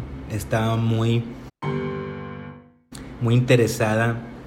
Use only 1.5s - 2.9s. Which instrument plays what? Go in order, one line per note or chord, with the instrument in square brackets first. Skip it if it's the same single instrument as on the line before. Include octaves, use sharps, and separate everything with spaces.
[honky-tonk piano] G1 D#2 G3 C6 C#7